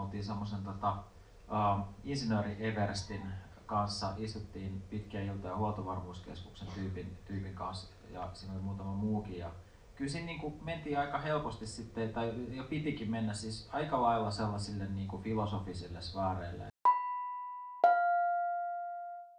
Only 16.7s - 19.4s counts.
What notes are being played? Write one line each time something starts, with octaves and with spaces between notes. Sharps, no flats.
B5
F5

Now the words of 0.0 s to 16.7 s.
oltiin semmoisen tota, uh, insinööri Everstin kanssa istuttiin pitkiä iltoja huoltovarmuuskeskuksen tyypin, tyypin kanssa ja siinä oli muutama muukin. Ja kyllä siinä niin kuin mentiin aika helposti sitten, tai jo pitikin mennä siis aika lailla sellaisille niin kuin filosofisille sfääreille,